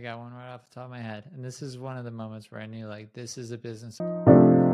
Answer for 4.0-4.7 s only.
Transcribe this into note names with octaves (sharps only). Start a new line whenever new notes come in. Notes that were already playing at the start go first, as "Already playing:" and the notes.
Already playing: F3 D#4
C3 F3 A3 D4